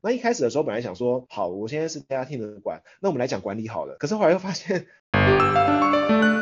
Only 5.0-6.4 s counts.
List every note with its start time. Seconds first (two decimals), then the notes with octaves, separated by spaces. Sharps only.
5.14 G1
5.27 G4
5.40 E6
5.56 F5
5.68 D4
5.82 C#6
5.93 D5
6.09 A3
6.22 F#6